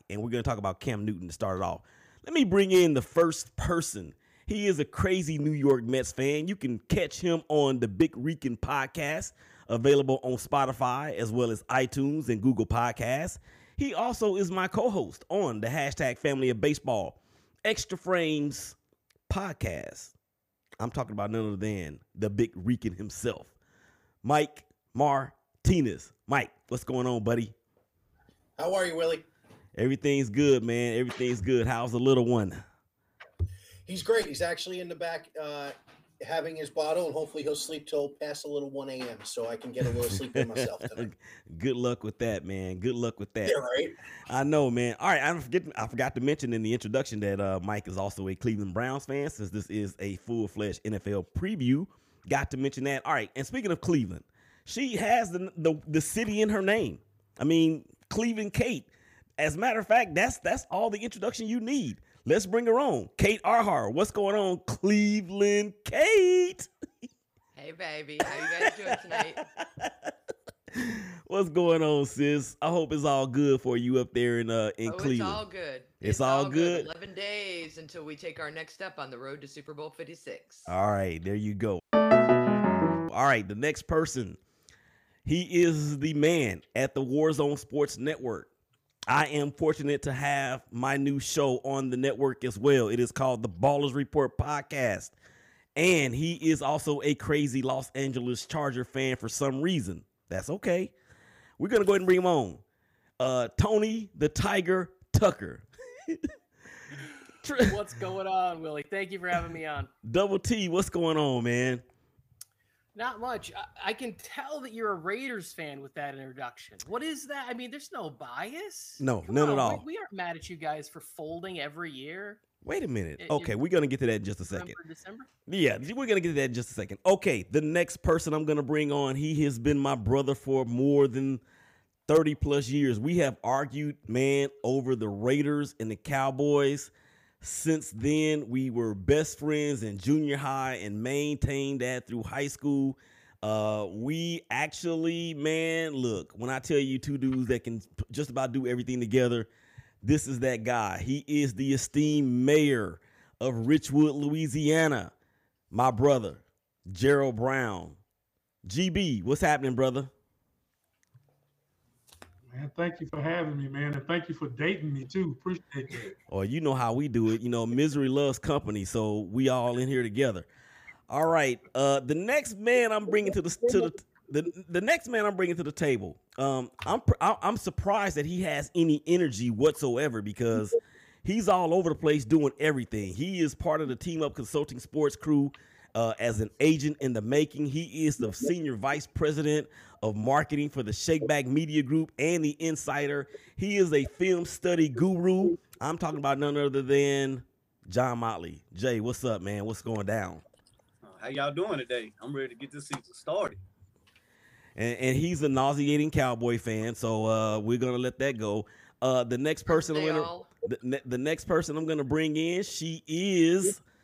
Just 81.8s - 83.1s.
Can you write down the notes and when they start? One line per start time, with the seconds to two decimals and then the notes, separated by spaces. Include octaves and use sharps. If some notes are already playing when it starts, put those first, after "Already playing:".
81.93 A3 D5
82.11 B2 E5
82.29 B2 E5
82.47 G#3
82.64 F#2
82.82 E3